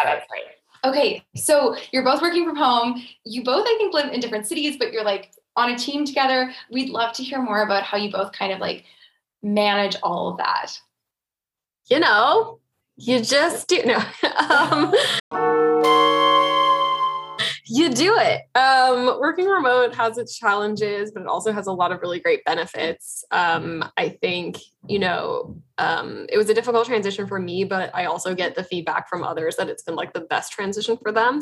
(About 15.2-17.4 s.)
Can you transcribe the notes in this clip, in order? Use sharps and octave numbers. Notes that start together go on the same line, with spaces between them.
D#3 F#4 A4
C#5 C6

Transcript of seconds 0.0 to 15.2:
that's right Okay, so you're both working from home. You both, I think, live in different cities, but you're like on a team together. We'd love to hear more about how you both kind of like manage all of that. You know, you just do no um,